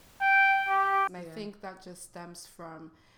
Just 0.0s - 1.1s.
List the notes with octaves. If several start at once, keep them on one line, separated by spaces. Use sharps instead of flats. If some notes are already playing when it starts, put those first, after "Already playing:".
G5
G4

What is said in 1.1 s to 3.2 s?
and I yeah. think that just stems from